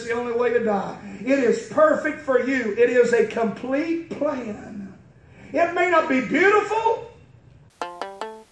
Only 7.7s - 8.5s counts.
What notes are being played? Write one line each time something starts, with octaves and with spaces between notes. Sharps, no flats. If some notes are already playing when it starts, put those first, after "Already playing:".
F3
G3
A3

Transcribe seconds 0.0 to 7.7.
the only way to die. It is perfect for you. It is a complete plan. It may not be beautiful.